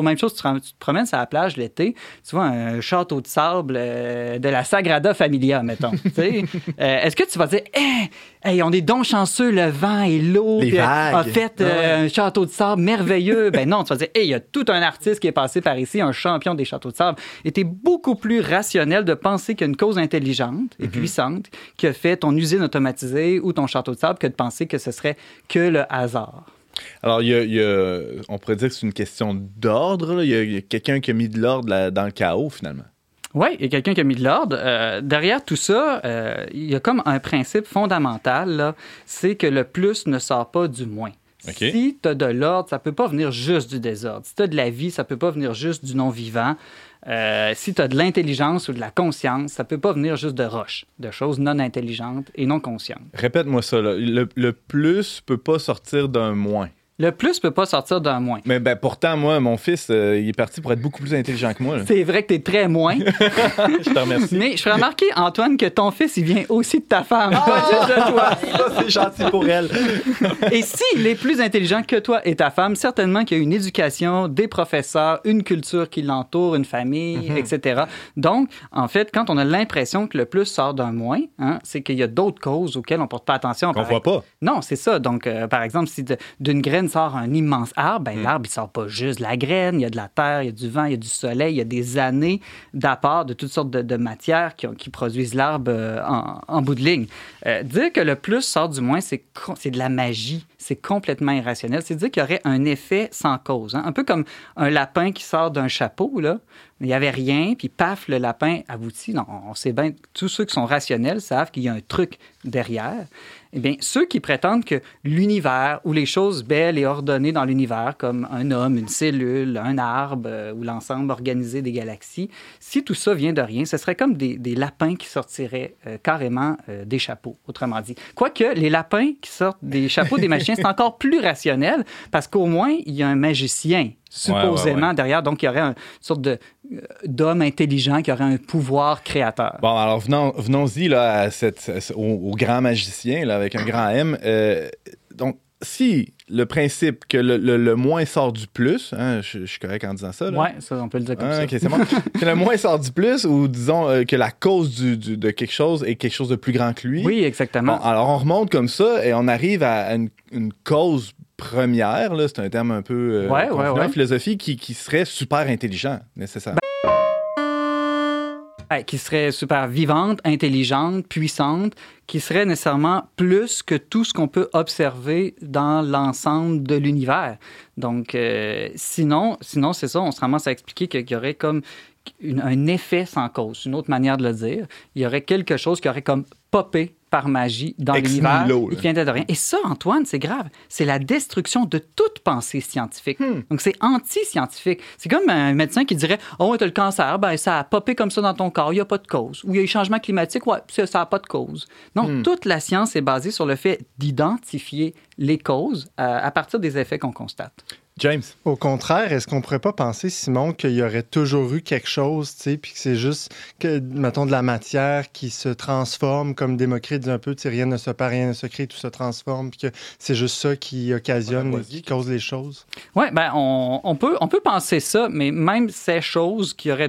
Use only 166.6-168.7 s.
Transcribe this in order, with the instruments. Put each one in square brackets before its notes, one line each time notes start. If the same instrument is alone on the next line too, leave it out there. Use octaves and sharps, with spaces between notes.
[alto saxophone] C#5
[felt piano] D#5 C6
[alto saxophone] D4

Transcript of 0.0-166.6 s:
Ou même chose, tu te, promènes sur la plage l'été, tu vois un château de sable euh, de la Sagrada Familia, mettons. Euh, est-ce que tu vas dire, hey, on est donc chanceux, le vent et l'eau a fait euh, un château de sable merveilleux? ben non, tu vas dire, hey, il y a tout un artiste qui est passé par ici, un champion des châteaux de sable. Et tu beaucoup plus rationnel de penser qu'il y a une cause intelligente et mhm. puissante qui a fait ton usine automatisée ou ton château de sable que de penser que ce serait que le hasard. Alors, il y, a, on pourrait dire que c'est une question d'ordre. Il y a, quelqu'un qui a mis de l'ordre dans le chaos, finalement. Oui, il y a quelqu'un qui a mis de l'ordre. Euh, derrière tout ça, euh, il y a comme un principe fondamental, c'est que le plus ne sort pas du moins. Si tu as de l'ordre, ça peut pas venir juste du désordre. Si tu as de la vie, ça peut pas venir juste du non-vivant. Euh, si tu as de l'intelligence ou de la conscience, ça peut pas venir juste de roches, de choses non intelligentes et non conscientes. Répète-moi ça. Le, le plus peut pas sortir d'un moins. Le plus peut pas sortir d'un moins. Mais ben, pourtant, moi, mon fils, euh, il est parti pour être beaucoup plus intelligent que moi. C'est vrai que tu es très moins. je te remercie. Mais je fais remarquer, Antoine, que ton fils, il vient aussi de ta femme, pas juste de toi. Ça, c'est gentil pour elle. et s'il est plus intelligent que toi et ta femme, certainement qu'il y a une éducation, des professeurs, une culture qui l'entoure, une famille, mhm. etc. Donc, en fait, quand on a l'impression que le plus sort d'un moins, hein, c'est qu'il y a d'autres causes auxquelles on porte pas attention. Qu'on voit pas. Non, c'est ça. Donc, euh, par exemple, si d'une graine sort un immense arbre, ben, mm. l'arbre, il sort pas juste de la graine, il y a de la terre, il y a du vent, il y a du soleil, il y a des années d'apport de toutes sortes de, matières qui, qui, produisent l'arbre euh, en, bout de ligne. Euh, dire que le plus sort du moins, c'est de la magie. C'est complètement irrationnel. C'est dire qu'il y aurait un effet sans cause. Hein. Un peu comme un lapin qui sort d'un chapeau, là. Il n'y avait rien, puis paf, le lapin aboutit. Non, on sait bien, tous ceux qui sont rationnels savent qu'il y a un truc derrière. Eh bien, ceux qui prétendent que l'univers ou les choses belles et ordonnées dans l'univers, comme un homme, une cellule, un arbre euh, ou l'ensemble organisé des galaxies, si tout ça vient de rien, ce serait comme des, lapins qui sortiraient euh, carrément euh, des chapeaux, autrement dit. Quoique les lapins qui sortent des chapeaux des machines, c'est encore plus rationnel parce qu'au moins, il y a un magicien supposément derrière. Donc, il y aurait une sorte de, d'homme intelligent qui aurait un pouvoir créateur. Bon, alors venons, venons-y là, à cette, au, grand magicien là, avec un grand M. Euh, donc, si le principe que le, moins sort du plus, hein, je, suis correct en disant ça. Oui, ça, on peut le dire comme ah, ça. bon. que le moins sort du plus, ou disons euh, que la cause du, de quelque chose est quelque chose de plus grand que lui. Oui, exactement. alors on remonte comme ça et on arrive à une, une cause première, c'est un terme un peu euh, philosophie, qui, qui, serait super intelligent, nécessairement.